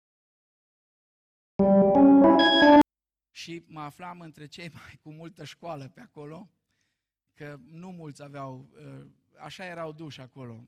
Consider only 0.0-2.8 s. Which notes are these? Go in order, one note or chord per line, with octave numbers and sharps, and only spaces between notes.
G3
C#4
E4
G#6
D4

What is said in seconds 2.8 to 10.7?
și mă aflam între cei mai cu multă școală pe acolo, că nu mulți aveau, uh, așa erau duși acolo.